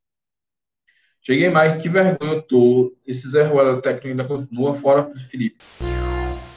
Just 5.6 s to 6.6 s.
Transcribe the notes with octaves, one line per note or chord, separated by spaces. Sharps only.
B1 F4